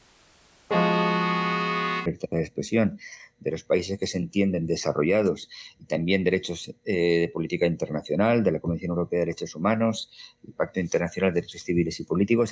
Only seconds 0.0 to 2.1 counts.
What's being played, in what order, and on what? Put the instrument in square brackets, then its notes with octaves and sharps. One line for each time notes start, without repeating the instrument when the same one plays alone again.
[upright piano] F3 G#3 [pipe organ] B3 F#4 G#4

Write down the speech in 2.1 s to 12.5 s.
la libertad de expresión de los países que se entienden desarrollados y también derechos eh, de política internacional, de la Convención Europea de Derechos Humanos, el Pacto Internacional de Derechos Civiles y Políticos.